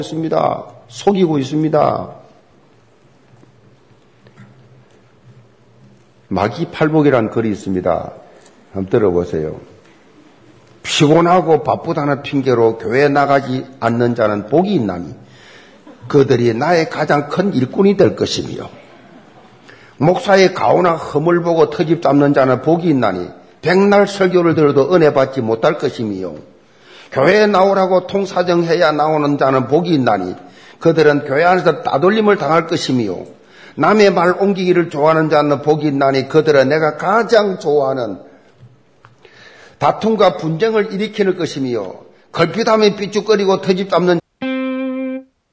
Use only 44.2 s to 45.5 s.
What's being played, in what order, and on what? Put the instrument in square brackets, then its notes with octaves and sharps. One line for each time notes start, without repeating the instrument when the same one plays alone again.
[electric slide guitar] C4